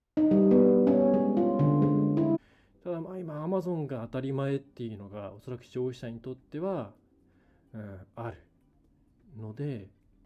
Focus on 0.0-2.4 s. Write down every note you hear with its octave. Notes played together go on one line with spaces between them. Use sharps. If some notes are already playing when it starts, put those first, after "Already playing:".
D#4
G3
B3
C#4
G#3
F4
D3
G#3
E4